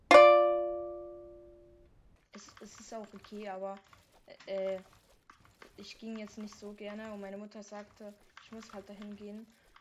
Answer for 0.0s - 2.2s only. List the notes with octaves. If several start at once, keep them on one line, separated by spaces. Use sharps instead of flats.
F4 D5